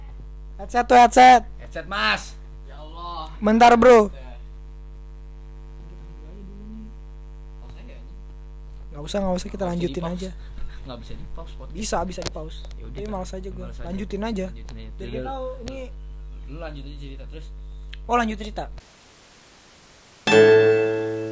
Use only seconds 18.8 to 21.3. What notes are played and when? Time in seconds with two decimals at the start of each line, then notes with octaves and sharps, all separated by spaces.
20.27 A2 A5